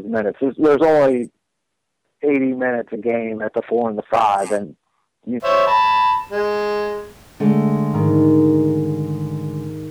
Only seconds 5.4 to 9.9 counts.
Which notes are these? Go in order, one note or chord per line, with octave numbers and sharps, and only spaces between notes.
C5 C#5 E5
A5 B5
G#3
D3 G#3 A3
G#2 D#3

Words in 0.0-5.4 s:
minutes. There's, there's only 80 minutes a game at the four and the five, and you